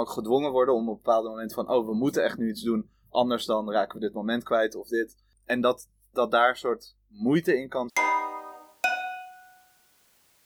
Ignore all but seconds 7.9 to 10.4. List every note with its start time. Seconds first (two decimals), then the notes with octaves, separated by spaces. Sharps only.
7.97 G3 B3 D#4 C7
8.84 F#5 D#7